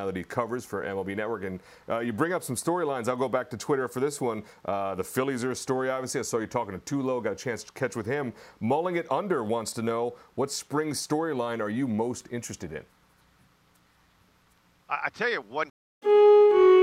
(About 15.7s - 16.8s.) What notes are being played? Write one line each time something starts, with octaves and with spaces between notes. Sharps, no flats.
G#4
F#4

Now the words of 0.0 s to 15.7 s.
that he covers for MLB Network. And uh, you bring up some storylines. I'll go back to Twitter for this one. Uh, the Phillies are a story, obviously. I saw you talking to Tulo. Got a chance to catch with him. Mulling it under wants to know what spring storyline are you most interested in? I, tell you, one